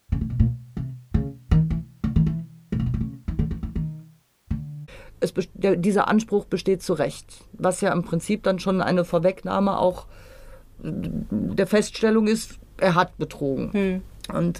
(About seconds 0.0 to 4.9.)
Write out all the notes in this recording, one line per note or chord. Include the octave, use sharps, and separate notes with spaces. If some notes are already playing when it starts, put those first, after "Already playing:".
C#3
C3
B2
A#2
C3
C#3
D#3
E3
D3
D#3
E3
A2
A#2
B2
C3
C#3
D#3
D3
E3
E3
D#3
D3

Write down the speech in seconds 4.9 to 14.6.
es, der, dieser Anspruch besteht zu Recht. Was ja im Prinzip dann schon eine Vorwegnahme auch äh, der Feststellung ist, er hat betrogen. Und